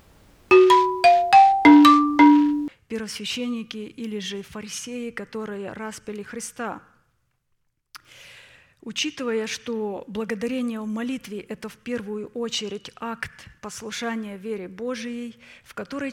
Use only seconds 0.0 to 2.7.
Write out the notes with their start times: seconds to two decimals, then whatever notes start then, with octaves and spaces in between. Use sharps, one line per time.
0.51 F#4
0.70 B5
1.04 F5
1.33 G5
1.65 D4
1.85 D6
2.19 D4